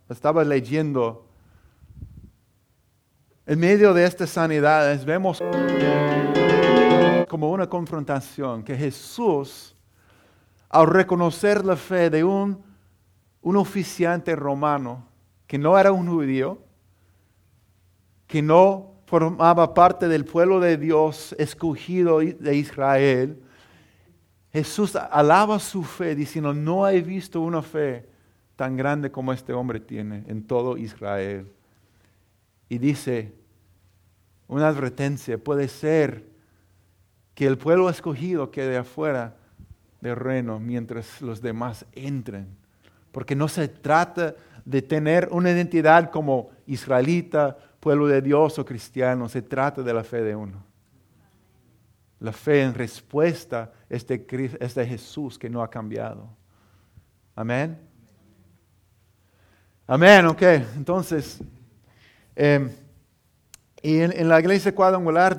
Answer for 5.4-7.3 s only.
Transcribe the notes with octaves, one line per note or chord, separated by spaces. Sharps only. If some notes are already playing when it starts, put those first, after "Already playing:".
Already playing: F3 A4 C#5
G#3 C#4
G#4
D3 F#4 A4
G#3 C#4
F3 G#4 B4
F#4 A4
B3 G#4 B4
A4 C#5
F3 C#5
D5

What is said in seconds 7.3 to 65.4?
como una confrontación que Jesús al reconocer la fe de un, un oficiante romano que no era un judío, que no formaba parte del pueblo de Dios escogido de Israel, Jesús alaba su fe diciendo, no he visto una fe tan grande como este hombre tiene en todo Israel. Y dice, una advertencia, puede ser que el pueblo escogido quede afuera del reino mientras los demás entren. Porque no se trata de tener una identidad como israelita, pueblo de Dios o cristiano, se trata de la fe de uno. La fe en respuesta es de, es de Jesús que no ha cambiado. Amén. Amén, ok. Entonces, em, y en, la iglesia cuadrangular